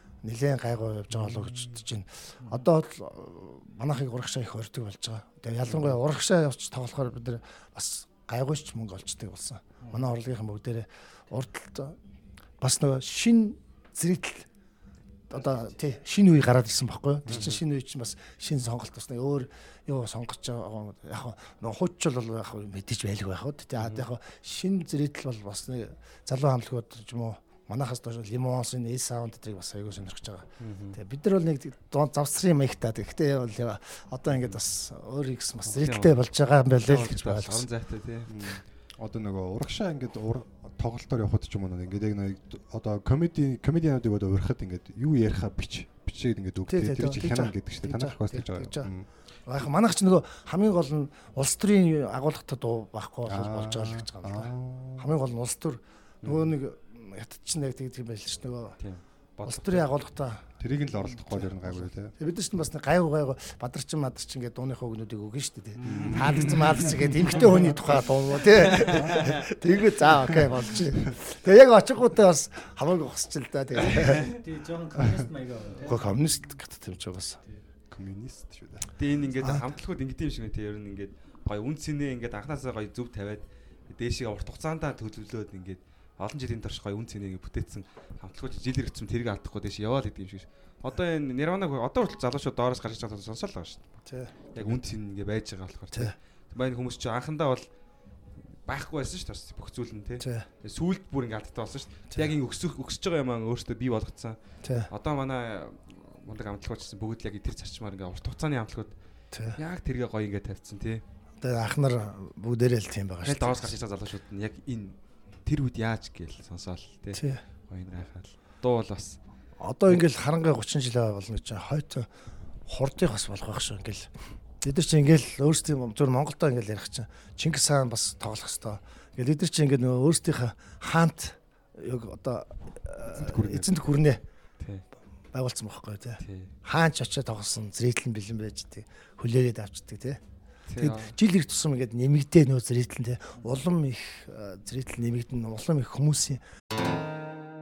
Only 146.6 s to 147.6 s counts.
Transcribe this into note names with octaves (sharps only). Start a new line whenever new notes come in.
A2
F2
D#3